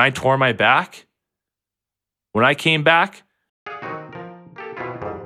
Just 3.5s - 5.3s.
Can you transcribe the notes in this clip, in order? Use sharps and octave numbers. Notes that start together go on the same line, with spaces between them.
G#4 D5 F5 F#5
D#3 F#3 C4 D#4 F#4
F3 A#4
A#3 G4 A4
B2 B3 C4 E4 F4
F2 G#2 G3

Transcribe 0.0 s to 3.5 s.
I tore my back, when I came back,